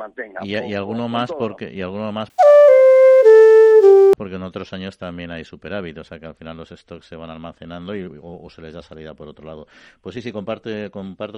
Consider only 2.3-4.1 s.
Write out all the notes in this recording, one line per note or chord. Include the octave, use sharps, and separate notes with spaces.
F#5
D5
C5
A4
G4